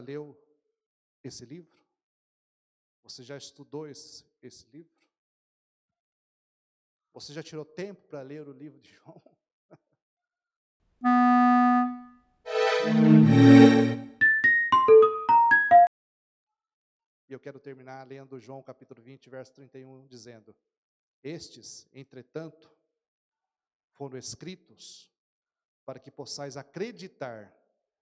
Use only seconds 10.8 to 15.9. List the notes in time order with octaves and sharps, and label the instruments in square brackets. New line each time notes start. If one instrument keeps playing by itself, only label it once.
[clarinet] B3
[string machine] A4 B4 D#5 E5 G5 A5
D#3 A3
A#2 C#4 A4 G5 A#6
[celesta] A6
A#6
C6
A4
D#6
A#5
G#6
F5